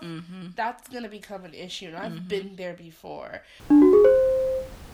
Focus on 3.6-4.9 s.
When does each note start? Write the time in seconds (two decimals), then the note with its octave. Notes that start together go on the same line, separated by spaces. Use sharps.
3.70 D4
3.82 F#4
3.93 G#4
4.05 C5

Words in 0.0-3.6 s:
mm-hmm. that's going to become an issue. And I've mm-hmm. been there before.